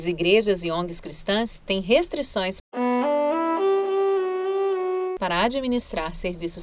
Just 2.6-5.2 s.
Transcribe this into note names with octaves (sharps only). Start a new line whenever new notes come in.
B3
D4
E4
G4
G4
F#4
G4
F#4